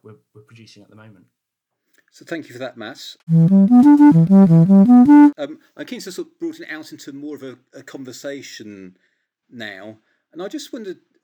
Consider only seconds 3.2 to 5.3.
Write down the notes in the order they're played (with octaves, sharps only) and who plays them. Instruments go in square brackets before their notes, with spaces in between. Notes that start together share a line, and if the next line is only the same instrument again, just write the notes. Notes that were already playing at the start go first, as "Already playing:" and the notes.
[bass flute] E3
G3
B3
D4
D4
E3
G3
E3
G3
B3
D4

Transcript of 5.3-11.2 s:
Um, i'm keen to sort of broaden it out into more of a, a conversation now and i just wondered